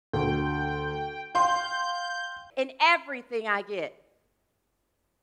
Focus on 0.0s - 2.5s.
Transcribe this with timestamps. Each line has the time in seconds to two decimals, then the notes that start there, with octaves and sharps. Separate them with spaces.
0.13 D2 G5
1.35 F5 G5 C6 G6